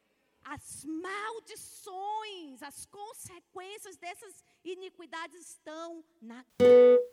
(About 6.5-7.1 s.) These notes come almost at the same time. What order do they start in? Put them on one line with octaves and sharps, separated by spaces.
B3 A4 B4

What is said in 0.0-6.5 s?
As maldições, as consequências dessas iniquidades estão na